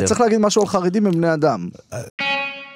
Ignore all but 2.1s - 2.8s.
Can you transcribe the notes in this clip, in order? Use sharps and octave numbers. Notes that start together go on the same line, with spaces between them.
C#4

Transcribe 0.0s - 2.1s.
אני צריך להגיד משהו על חרדים הם בני אדם.